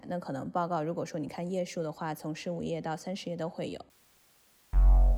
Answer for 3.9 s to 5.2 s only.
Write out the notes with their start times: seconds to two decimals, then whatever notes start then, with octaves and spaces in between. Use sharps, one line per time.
4.73 F#1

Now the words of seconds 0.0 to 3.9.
那可能报告如果说你看页数的话，从十五页到三十页都会有。